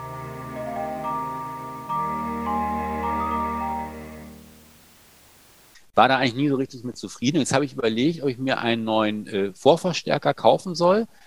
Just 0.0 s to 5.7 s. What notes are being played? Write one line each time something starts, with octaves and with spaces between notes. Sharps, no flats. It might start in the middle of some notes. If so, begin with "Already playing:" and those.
Already playing: D2 C3 D#3 A#5 D6
D#5
F5
D#5 G5
A#5 D6
D#2 D#3 G3 A#3 A#5 D6
G#5 C6
A#5 D6
D#6
A#5 D6
G5 A#5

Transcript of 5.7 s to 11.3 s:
war da eigentlich nie so richtig mit zufrieden. Jetzt habe ich überlegt, ob ich mir einen neuen äh, Vorverstärker kaufen soll,